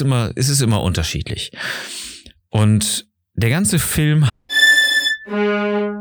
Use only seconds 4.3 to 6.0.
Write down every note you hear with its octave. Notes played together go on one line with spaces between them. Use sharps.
A6
G#3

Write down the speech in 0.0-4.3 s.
immer, es ist immer unterschiedlich. Und der ganze Film